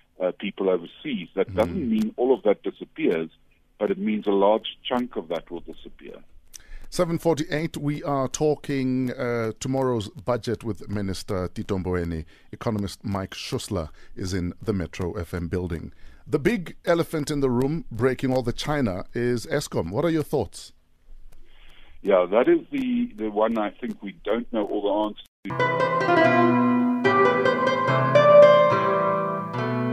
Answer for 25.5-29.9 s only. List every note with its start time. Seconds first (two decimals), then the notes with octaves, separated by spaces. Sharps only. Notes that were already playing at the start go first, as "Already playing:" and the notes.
Already playing: C3 E3
25.59 B4
25.80 C5
26.00 G4
26.08 F4
26.17 E4
26.21 B2 B3 F4
27.04 A2 E3 B3 G4
27.25 B4
27.45 C5
27.67 C5
27.87 C3 E3 A3 C5
28.15 D5
28.42 C5
28.70 A2 E3 G3
29.53 B2 A3